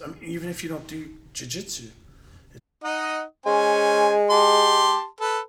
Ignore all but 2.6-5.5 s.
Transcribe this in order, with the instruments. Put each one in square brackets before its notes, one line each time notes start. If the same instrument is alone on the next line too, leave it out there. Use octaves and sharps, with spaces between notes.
[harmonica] D#4 D#5 F#5
[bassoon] G#3 [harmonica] C#4 C5 G#5
[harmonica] G4 A5 C6
A4 B4